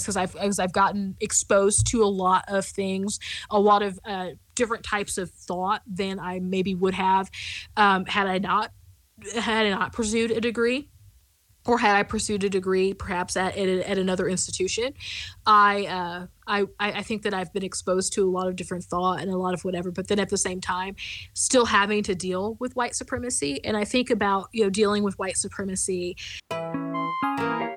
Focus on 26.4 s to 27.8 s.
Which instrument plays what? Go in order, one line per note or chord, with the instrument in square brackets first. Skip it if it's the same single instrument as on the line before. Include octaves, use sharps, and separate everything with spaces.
[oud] E3 B4 [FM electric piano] E5
[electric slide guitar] C#4
[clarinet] C6
[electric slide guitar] C#4 [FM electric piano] G#5 D#6 F6
[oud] E3 A#3 [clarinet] A#5
[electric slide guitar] G4 C#5 F5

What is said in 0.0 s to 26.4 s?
because I've as I've gotten exposed to a lot of things, a lot of uh, different types of thought than I maybe would have um, had I not had I not pursued a degree or had I pursued a degree perhaps at, at, at another institution, I, uh, I I think that I've been exposed to a lot of different thought and a lot of whatever, but then at the same time, still having to deal with white supremacy. And I think about you know dealing with white supremacy,